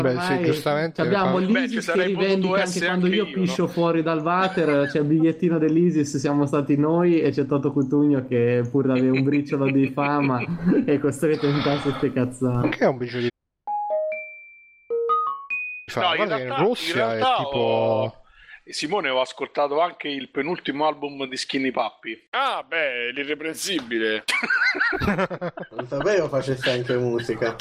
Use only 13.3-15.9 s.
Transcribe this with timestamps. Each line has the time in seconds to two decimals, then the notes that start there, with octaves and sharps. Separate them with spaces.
13.67 G#5
13.90 D#5
14.12 D7
14.90 A#4
15.09 D#6
15.27 C#6
15.50 D#7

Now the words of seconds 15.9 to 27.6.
fame? No, in Guarda che in realtà, in Russia realtà è tipo... ho- Simone, ho ascoltato anche il penultimo album di Skinny Puppy. Ah, beh, l'irreprensibile. Non sapevo facesse anche musica.